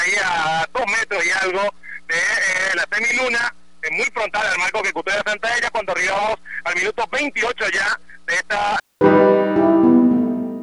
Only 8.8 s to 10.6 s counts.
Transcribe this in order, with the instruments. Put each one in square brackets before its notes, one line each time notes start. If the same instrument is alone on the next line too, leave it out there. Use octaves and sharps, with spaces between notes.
[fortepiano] D#3 G3 D#4 [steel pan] G4 B4
[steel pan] E4 G4
B3
A3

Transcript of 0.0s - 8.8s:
ahí a dos metros y algo de eh, la semiluna, es muy frontal al marco que custodia Santa Ella cuando arribamos al minuto 28 ya de esta